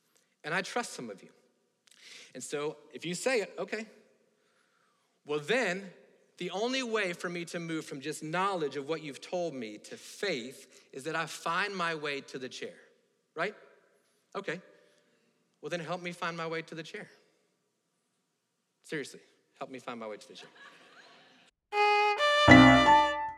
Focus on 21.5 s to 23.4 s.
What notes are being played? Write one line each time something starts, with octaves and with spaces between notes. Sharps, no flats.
G#4
D5
B1 C4 B6
A5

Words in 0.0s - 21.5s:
And I trust some of you. And so if you say it, okay. Well, then the only way for me to move from just knowledge of what you've told me to faith is that I find my way to the chair, right? Okay. Well, then help me find my way to the chair. Seriously, help me find my way to the chair.